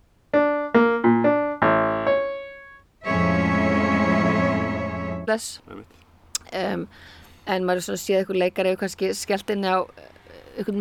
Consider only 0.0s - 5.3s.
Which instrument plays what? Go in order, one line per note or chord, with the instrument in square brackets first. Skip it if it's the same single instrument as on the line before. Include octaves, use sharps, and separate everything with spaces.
[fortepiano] D4
A#3
A#2
D4
A1
C#5
[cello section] F2 A2 G#3 C#4 C#5 E5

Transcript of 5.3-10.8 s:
þess. Um, en maður er svona séð eitthvað leikari og kannski skellt inn á einhvern